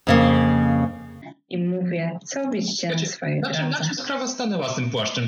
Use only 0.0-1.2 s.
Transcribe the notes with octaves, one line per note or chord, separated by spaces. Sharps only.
F2 C#3 A#3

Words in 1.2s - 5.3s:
i mówię, co widzicie znaczy, na swojej znaczy, drodze. Znaczy sprawa stanęła z tym płaszczem?